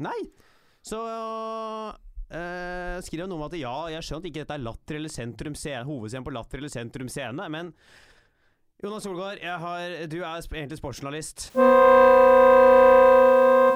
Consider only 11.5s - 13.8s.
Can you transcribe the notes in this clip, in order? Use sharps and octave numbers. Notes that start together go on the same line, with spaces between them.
B3 C5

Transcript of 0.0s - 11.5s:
Nei. Så øh, skriver noe om at ja, jeg har skjønt ikke dette er Latter eller Sentrum Scene, hovedscenen på Latter eller Sentrum Scene, men Jonas Solgaard, jeg har, du er egentlig sportsjournalist.